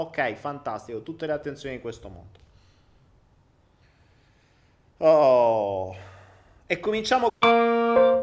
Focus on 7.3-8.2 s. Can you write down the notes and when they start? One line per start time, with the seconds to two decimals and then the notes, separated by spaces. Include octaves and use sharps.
7.43 A#3 D6
7.96 C5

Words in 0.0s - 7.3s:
Ok fantastico tutte le attenzioni in questo mondo. Oh. E cominciamo